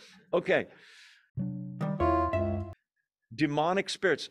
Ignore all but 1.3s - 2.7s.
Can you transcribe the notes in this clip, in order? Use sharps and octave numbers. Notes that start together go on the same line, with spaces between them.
C3 F#3 D4
D#3 G3
E2 E4 F4 C#5
C#2 F#2 E5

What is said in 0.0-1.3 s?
Okay.